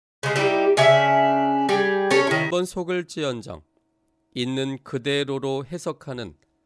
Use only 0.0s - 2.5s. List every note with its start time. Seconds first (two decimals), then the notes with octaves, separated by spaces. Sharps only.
0.23 C#3 G#3
0.36 G3 D#4 E4 G4
0.77 C#3 C#4 D4 E5
1.69 G3 G4 G#4
2.11 C#4 A4 C#5
2.27 D#3 E4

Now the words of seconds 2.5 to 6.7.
번 속을 지언정 있는 그대로로 해석하는